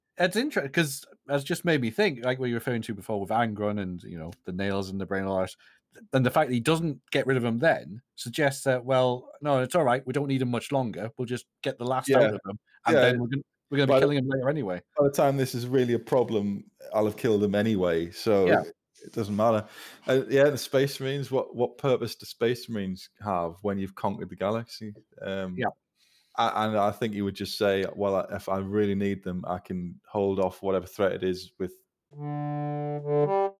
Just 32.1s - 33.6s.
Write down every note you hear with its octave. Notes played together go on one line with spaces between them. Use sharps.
D3
D3
G3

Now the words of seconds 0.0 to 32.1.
It's interesting because it's just made me think, like what you were referring to before with Angron and you know the nails in the brain, all that. And the fact that he doesn't get rid of them then suggests that well, no, it's all right. We don't need him much longer. We'll just get the last Yeah. out of them, and Yeah. then we're going we're going to be But- killing him later anyway. by the time this is really a problem, I'll have killed them anyway. So Yeah. it doesn't matter. Uh, yeah, the Space Marines. What what purpose do Space Marines have when you've conquered the galaxy? Um, Yeah. and I think you would just say, "Well, if I really need them, I can hold off whatever threat it is with